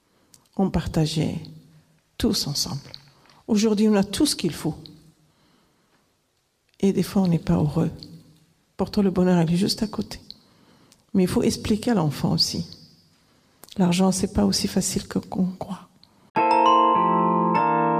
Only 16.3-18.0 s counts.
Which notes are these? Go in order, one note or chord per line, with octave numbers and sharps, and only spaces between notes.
A#3 E4 A4 C5 A5
A#5
C6
F3 A3 E4 G4
E3 A#3 D4 A4 A#5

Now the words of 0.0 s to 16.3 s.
On partageait tous ensemble. Aujourd'hui, on a tout ce qu'il faut. Et des fois, on n'est pas heureux. Pourtant, le bonheur, il est juste à côté. Mais il faut expliquer à l'enfant aussi. L'argent, c'est pas aussi facile que qu'on croit.